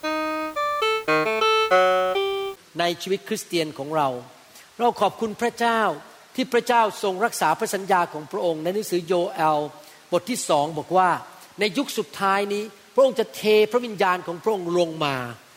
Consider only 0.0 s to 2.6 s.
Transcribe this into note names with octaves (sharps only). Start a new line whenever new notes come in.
D#4
D5
A4
D#3
A3
A4
F#3
G4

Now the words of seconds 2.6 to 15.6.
ในชีวิตคริสเตียนของเราเราขอบคุณพระเจ้าที่พระเจ้าทรงรักษาพระสัญญาของพระองค์ ในหนังสือโยเอลบทที่สองบอกว่าในยุคสุดท้ายนี้พระองค์จะเทพระวิญญาณของพระองค์ลงมา